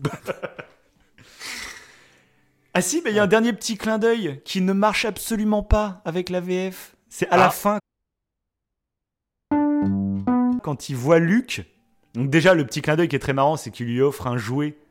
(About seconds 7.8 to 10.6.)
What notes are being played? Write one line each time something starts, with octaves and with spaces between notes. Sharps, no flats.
D4
G2
B3